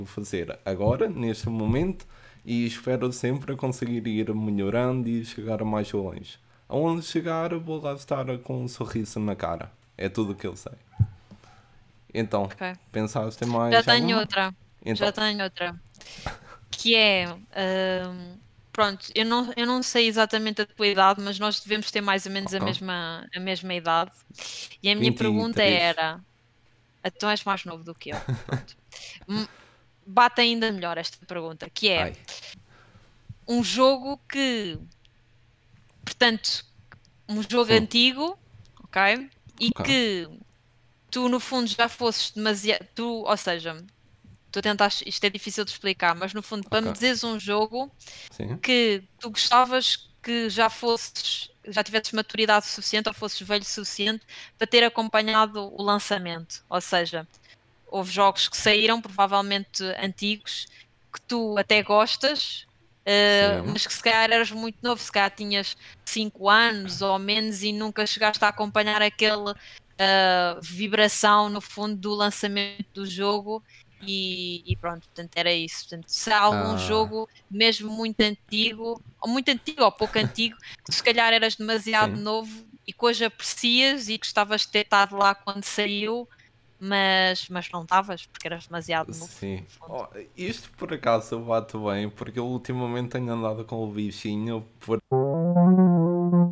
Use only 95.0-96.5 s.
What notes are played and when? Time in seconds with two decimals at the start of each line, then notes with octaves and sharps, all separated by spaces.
95.11 C3
95.23 C#3
95.34 E3
95.45 F3
95.55 F3
95.67 F#3
95.77 F#3
95.87 F3
95.97 E3
96.06 F3
96.32 F3